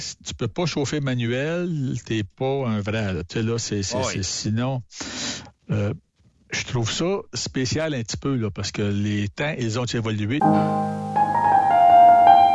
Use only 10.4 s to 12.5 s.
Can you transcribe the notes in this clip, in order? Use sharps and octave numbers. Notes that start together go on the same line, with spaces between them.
G#2 D#3 G#3 G5
G#5
A#5
G#5
G5
F5
F5
F5
G5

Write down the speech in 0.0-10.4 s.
tu peux pas chauffer manuel, t'es pas un vrai. Tu sais là c'est c'est- Ouais. c'est- sinon. euh, je trouve ça spécial un petit peu là parce que les temps ils ont évolué.